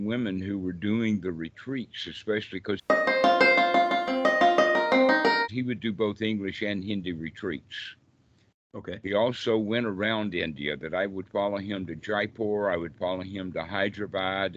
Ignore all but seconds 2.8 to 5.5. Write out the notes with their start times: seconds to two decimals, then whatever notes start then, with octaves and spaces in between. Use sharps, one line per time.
2.90 D#5
3.07 C5
3.24 F4
3.41 C5
3.57 F4
3.74 F4
3.91 F4
4.08 C4
4.25 D#5
4.41 F4
4.58 D#5
4.75 A#4
4.92 C4
5.09 D#4
5.25 A#4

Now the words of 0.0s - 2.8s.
women who were doing the retreats, especially because